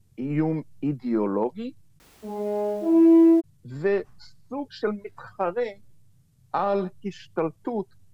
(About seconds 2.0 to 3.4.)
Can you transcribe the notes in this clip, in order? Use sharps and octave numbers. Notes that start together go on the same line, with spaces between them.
G#3
E4